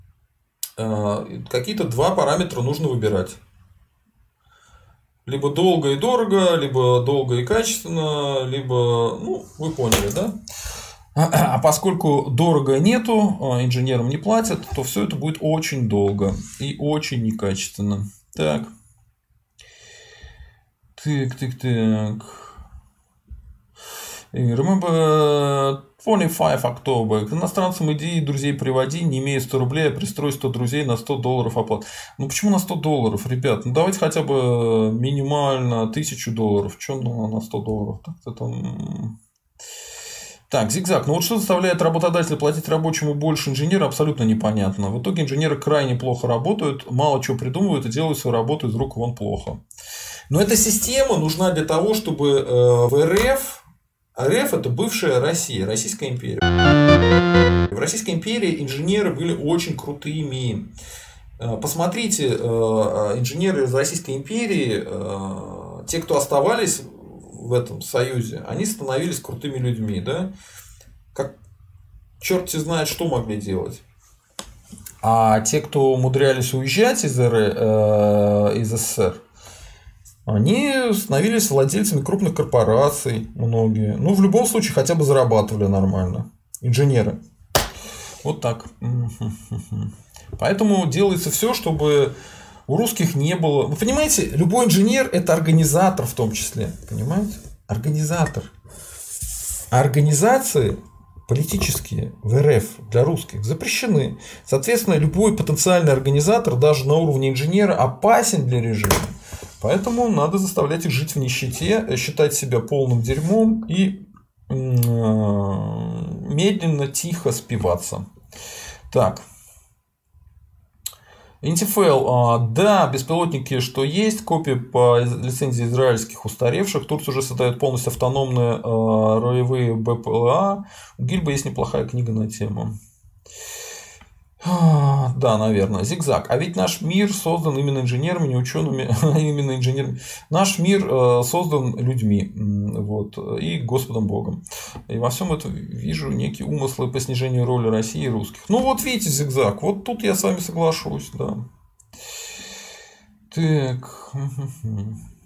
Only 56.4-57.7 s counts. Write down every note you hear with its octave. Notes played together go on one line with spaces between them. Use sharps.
F2 F#5
F#5
D3 F5
F2 D5
A#4
F3 B4
F2 B4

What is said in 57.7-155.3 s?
В Российской империи инженеры были очень крутыми. Э, посмотрите, э, инженеры из Российской империи, э, те, кто оставались в этом союзе, они становились крутыми людьми. Да? Как черт знает, что могли делать. А те, кто умудрялись уезжать из, РС, из СССР, они становились владельцами крупных корпораций, многие. Ну, в любом случае, хотя бы зарабатывали нормально. Инженеры. Вот так. Поэтому делается все, чтобы у русских не было. Вы понимаете, любой инженер это организатор в том числе. Понимаете? Организатор. Организации политические в РФ для русских запрещены. Соответственно, любой потенциальный организатор, даже на уровне инженера, опасен для режима. Поэтому надо заставлять их жить в нищете, считать себя полным дерьмом и медленно, тихо спиваться. Так. Интифейл, а, да, беспилотники, что есть, копии по лицензии израильских устаревших. Турция уже создает полностью автономные а, роевые БПЛА. У Гильба есть неплохая книга на тему. А, да, наверное, зигзаг. А ведь наш мир создан именно инженерами, не учеными, а именно инженерами. Наш мир э, создан людьми вот, и Господом Богом. И во всем этом вижу некие умыслы по снижению роли России и русских. Ну вот видите, зигзаг, вот тут я с вами соглашусь, да. Так.